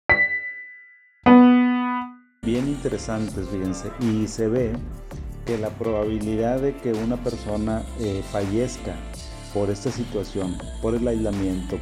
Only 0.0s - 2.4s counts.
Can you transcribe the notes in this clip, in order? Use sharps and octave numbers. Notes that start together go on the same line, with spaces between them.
B6
B3